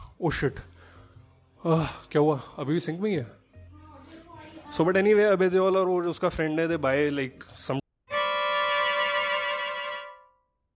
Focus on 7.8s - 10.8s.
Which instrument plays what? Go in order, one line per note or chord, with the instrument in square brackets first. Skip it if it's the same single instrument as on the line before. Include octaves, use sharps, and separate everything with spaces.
[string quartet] C5 D5 B5 C#6 F6